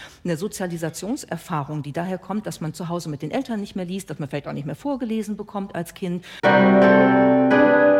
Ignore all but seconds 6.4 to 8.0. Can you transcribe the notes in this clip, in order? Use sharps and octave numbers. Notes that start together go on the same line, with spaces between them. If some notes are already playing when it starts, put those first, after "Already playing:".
C3 G3 F#4 A#4
C4 A4
D4 G#4 B4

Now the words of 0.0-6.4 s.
eine Sozialisationserfahrung, die daher kommt, dass man zu Hause mit den Eltern nicht mehr liest, dass man vielleicht auch nicht mehr vorgelesen bekommt als Kind,